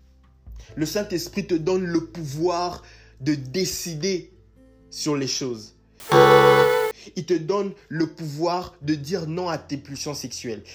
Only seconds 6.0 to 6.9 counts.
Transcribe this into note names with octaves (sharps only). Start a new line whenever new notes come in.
C#2 A4 B4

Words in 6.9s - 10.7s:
Il te donne le pouvoir de dire non à tes pulsions sexuelles.